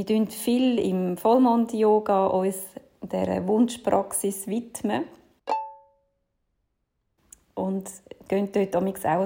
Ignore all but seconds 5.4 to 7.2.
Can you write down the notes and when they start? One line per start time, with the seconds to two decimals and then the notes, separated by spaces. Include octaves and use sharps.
5.47 C#5 D5 A5